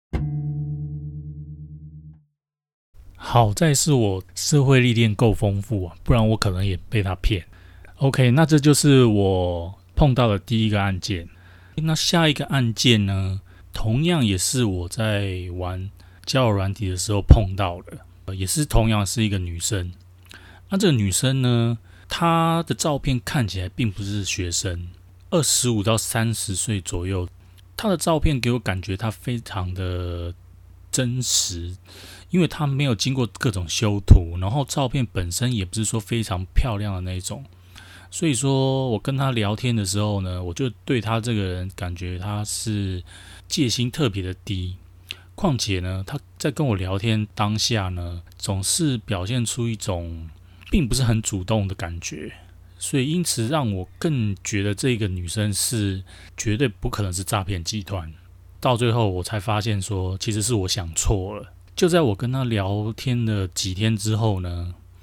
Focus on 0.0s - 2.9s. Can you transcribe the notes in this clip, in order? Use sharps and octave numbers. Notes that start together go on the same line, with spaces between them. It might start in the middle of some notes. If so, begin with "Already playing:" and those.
D#2 D3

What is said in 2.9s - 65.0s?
好在是我社会历练够丰富啊，不然我可能也被他骗。OK，那这就是我碰到的第一个案件。那下一个案件呢，同样也是我在玩交友软体的时候碰到的，也是同样是一个女生。那这个女生呢？她的照片看起来并不是学生，二十五到三十岁左右。她的照片给我感觉她非常的真实，因为她没有经过各种修图，然后照片本身也不是说非常漂亮的那种。所以说我跟她聊天的时候呢，我就对她这个人感觉她是戒心特别的低。况且呢，她在跟我聊天当下呢，总是表现出一种。并不是很主动的感觉，所以因此让我更觉得这个女生是绝对不可能是诈骗集团。到最后我才发现说，其实是我想错了。就在我跟她聊天的几天之后呢，